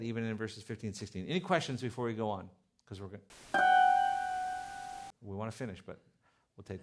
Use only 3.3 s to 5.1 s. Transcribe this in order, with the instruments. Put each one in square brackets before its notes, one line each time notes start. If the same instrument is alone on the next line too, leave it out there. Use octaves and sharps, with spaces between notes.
[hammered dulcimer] F#5 G5